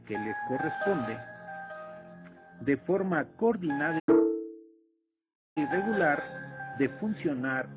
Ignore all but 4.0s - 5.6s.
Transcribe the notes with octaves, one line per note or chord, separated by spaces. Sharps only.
D4 E4 A4 A#4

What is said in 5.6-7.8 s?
y regular de funcionar